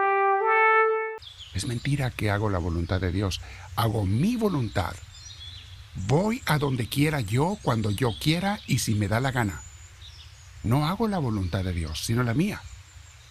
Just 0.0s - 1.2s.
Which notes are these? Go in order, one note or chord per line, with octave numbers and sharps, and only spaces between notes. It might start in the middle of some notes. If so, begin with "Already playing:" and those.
Already playing: G4
A4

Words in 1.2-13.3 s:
es mentira que hago la voluntad de Dios, hago mi voluntad. Voy a donde quiera yo, cuando yo quiera y si me da la gana. No hago la voluntad de Dios, sino la mía.